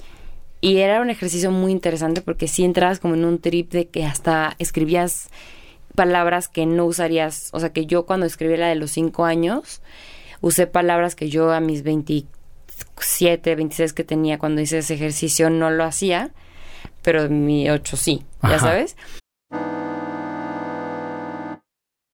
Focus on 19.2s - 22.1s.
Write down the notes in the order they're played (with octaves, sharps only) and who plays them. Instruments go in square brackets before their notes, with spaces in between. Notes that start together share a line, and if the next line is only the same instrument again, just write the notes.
[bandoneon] G#2 E3 B3 D4 D#4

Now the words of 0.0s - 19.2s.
Y era un ejercicio muy interesante porque sí entrabas como en un trip de que hasta escribías palabras que no usarías. O sea, que yo cuando escribí la de los cinco años, usé palabras que yo a mis 27, 26 que tenía cuando hice ese ejercicio no lo hacía, pero en mi 8 sí, ya sabes.